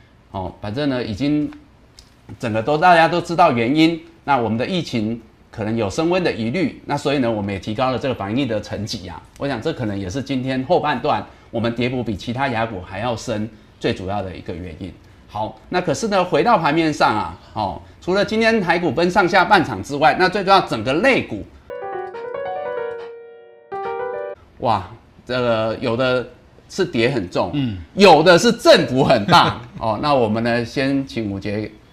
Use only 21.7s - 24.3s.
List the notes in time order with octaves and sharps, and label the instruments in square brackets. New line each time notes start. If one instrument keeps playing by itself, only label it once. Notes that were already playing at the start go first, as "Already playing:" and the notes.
Already playing: [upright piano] B4 C#5 D5
G4
F#4
A#4
B4
C#5
F#5
D5
B4
A#4
G4
A#4
B4
D5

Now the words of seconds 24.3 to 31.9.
哇，这个有的是跌很重，嗯，有的是振幅很大，哦，那我们呢，先请吴杰